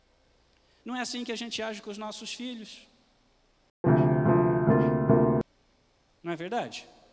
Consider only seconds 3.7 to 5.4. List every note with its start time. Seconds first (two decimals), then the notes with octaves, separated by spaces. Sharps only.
3.84 D2 C3 F3
4.25 D2 C3 F3
4.67 D2 C3 A#3 F4
5.09 D2 C3 A#3 F4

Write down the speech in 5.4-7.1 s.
Não é verdade?